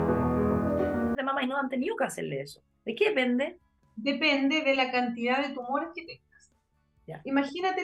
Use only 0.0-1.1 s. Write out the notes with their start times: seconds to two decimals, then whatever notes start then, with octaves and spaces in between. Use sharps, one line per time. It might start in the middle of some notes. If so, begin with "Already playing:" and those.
Already playing: E2 G#3
0.08 B2
0.22 E2
0.36 G#3
0.51 E2
0.66 D4
0.79 F#4
0.94 A#3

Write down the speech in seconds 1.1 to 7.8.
de mama y no han tenido que hacerle eso. ¿De qué depende? Depende de la cantidad de tumores que tenga. Imagínate